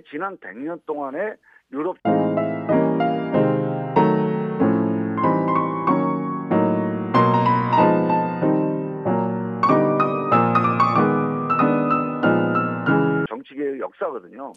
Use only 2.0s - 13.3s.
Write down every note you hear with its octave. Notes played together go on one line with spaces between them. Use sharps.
A2 E3 G#3 C4 D#4 F5
E5
E3 G3 A#3 C#4 D#5
F5
C3 D#3 G#3 C4 D#4
D#3 F#3 A3 A#5
A2 F3 A3 C#4
C6
E3 G3 C4 D#4 B5
C6
C#6
D#3 F#3 A#3 C#4 C#6
A2 F#3 A#3 D#4
B2 F#3 A#3 C6
A#5
B5
A#5
F3 G#3 B3 D#4 A5
A5
D#3 G3 C4 D#4
A#2 F#3 A#3
C#6
D3 G3 B3 D#4 D6
D#6
A#2 F3 A#3 E6
D#6
D6
C#6
D#3 G#3 B3 D6
E6
D#3 G#3 B3 D4 D#6
E6
A#2 F3 G#3 B3 D#4 F6
E6
C#3 E3 G#3 F6